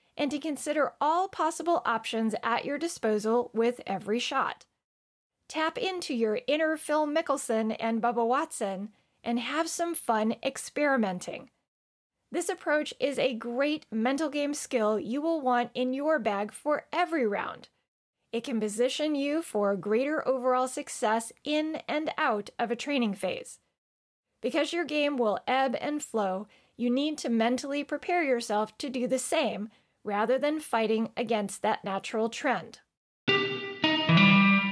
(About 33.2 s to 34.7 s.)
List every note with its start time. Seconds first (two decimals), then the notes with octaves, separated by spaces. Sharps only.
33.29 G4
33.84 D#4
34.09 E3
34.17 G3